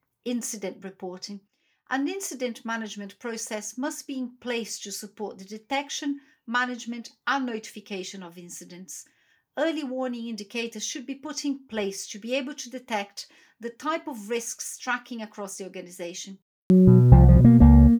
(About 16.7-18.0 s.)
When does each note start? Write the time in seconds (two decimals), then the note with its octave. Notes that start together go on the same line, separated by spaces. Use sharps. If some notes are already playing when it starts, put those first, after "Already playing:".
Already playing: F#3
16.87 B2
17.11 C2 F3
17.29 F3
17.36 B2
17.45 A#3
17.60 C#2 A#3